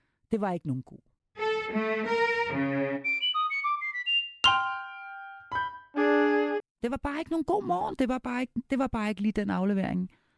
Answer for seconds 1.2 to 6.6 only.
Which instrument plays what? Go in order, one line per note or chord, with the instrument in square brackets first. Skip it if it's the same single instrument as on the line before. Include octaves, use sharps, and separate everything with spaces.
[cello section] A4
A3
A#4
C#3
[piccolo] D7
F#7
D#6
C#7
D6
C7
B6
F7
[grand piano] G5 F6 [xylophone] C6 F7
[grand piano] B5 G6
[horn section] D4 [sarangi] G#4